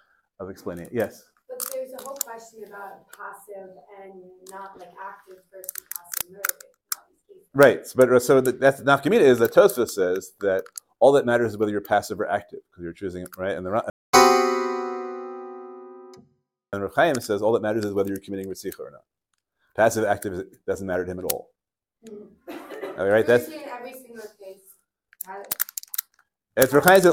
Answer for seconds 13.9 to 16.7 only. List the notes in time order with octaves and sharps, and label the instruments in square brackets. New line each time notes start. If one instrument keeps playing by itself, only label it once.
[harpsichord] B3 C4 F#4 G4 B4 C5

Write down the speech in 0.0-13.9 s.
of explaining it. Yes. But there's a whole question about passive and not like active versus passive murder. in all these cases. Right. But so that, that's nafkamina is that Tosfos says that all that matters is whether you're passive or active because you're choosing right, and the